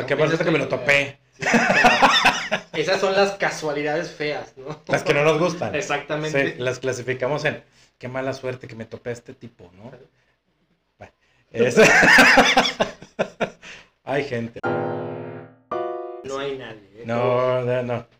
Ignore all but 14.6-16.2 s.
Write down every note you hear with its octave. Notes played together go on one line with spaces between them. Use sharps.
G#1 A#2 B3 B4 G5 F6
F4 F#4 B4 D#5 F5 D6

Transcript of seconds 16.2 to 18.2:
No hay nadie. ¿eh? No, no, no.